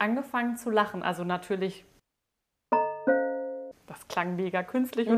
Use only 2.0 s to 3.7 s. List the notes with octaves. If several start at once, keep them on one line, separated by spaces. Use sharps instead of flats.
A4 D#5 A#5
C#4 C5 F5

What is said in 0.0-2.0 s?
angefangen zu lachen. Also natürlich,